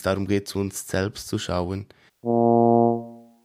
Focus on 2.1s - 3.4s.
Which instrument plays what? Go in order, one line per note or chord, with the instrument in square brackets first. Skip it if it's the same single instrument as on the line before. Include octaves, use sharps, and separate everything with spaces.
[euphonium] A#2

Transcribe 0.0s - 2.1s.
darum geht, zu uns selbst zu schauen,